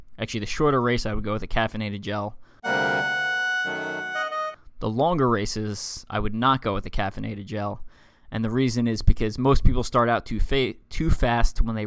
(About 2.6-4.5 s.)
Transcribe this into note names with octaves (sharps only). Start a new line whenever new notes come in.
D2 C3 G3 A#3 F#5
F#2 D#3 F#3 A3
D#5
D#5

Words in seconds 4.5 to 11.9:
The longer races, I would not go with the caffeinated gel. And the reason is because most people start out too fa- too fast when they